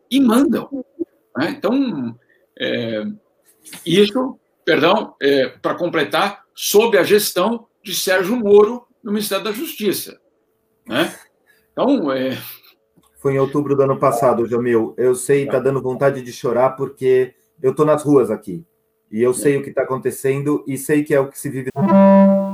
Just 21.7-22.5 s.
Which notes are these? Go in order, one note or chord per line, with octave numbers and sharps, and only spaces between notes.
C#3
G3
E4
G3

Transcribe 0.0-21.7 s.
E mandam. Né? Então, é, isso, perdão, é, para completar, sob a gestão de Sérgio Moro no Ministério da Justiça. Né? Então, é... Foi em outubro do ano passado, Jamil. Eu sei, está dando vontade de chorar porque eu estou nas ruas aqui. E eu sei o que está acontecendo e sei que é o que se vive